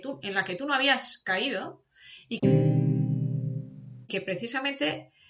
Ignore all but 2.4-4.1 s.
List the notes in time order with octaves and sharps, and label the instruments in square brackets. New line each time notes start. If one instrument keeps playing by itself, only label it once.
[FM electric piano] B2 D3 D#3 G3 C4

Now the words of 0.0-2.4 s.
tú, en la que tú no habías caído y